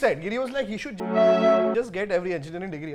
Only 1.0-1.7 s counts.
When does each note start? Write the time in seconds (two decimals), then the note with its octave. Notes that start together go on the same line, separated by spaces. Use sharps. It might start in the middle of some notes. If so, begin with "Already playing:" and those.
Already playing: F#3 A3 C#4
1.15 E5